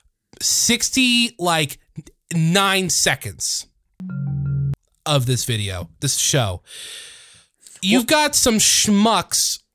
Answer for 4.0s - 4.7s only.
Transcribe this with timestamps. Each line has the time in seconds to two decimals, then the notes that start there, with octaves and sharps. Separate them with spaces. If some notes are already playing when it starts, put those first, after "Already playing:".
Already playing: F#3
4.10 C#3
4.27 D#2
4.46 C#3